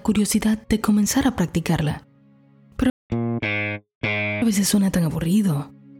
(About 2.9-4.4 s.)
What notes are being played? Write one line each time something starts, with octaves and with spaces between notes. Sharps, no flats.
A#2
G#2
G#2